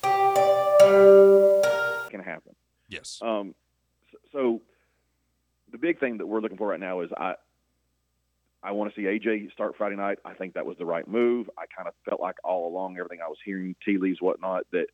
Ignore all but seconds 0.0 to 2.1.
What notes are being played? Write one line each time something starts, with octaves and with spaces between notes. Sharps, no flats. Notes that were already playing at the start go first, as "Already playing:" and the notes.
G4
D5
G3
A#4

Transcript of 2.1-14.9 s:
can happen. Yes. Um, so, the big thing that we're looking for right now is I I want to see AJ start Friday night. I think that was the right move. I kind of felt like all along, everything I was hearing, tea leaves, whatnot, that